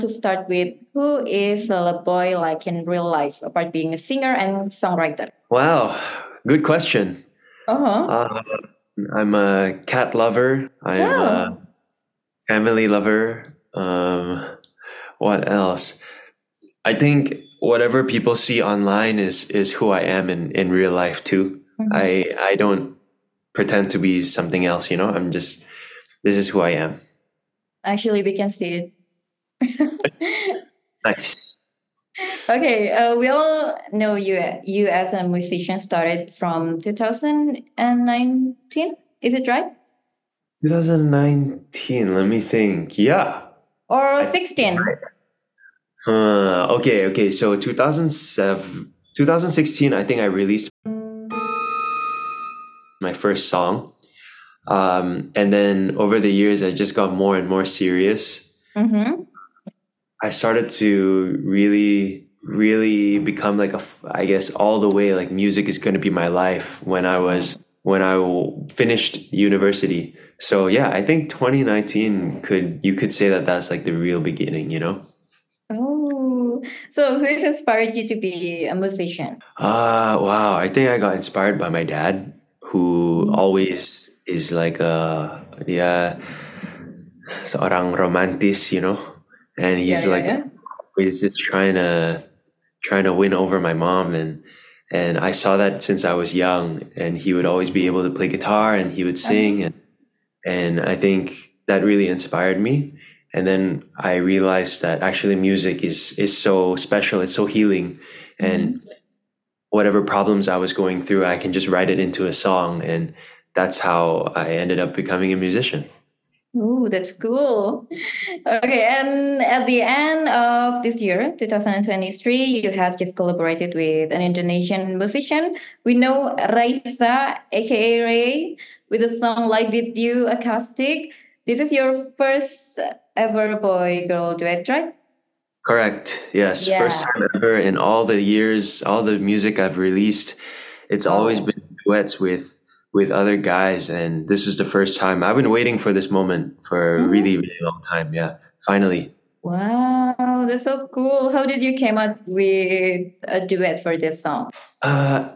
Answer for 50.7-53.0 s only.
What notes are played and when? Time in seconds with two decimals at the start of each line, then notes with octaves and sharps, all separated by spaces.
50.86 A3
51.32 A#3 A4 D#6 E6